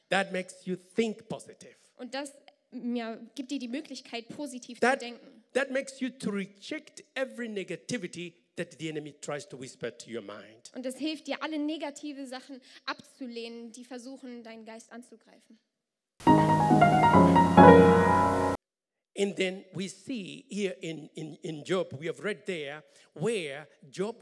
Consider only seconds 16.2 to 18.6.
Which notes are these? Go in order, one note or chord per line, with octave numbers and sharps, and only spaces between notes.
D#3 G#3 D#4 A#5
A#5
A#5
G#5
D#3 G#3 D#4 F#5
F5
F#5
A#5
F#2 F3 G#3 C#4 B5
A#5
F#2 F3 G#3 C#4 G#5
B4
A#4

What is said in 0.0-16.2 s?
That makes you think positive. Und das ja, gibt dir die Möglichkeit, positiv zu That, denken. that makes you to reject every negativity that the enemy tries to whisper to your mind. Und das hilft dir, alle negative Sachen abzulehnen, die versuchen, deinen Geist anzugreifen.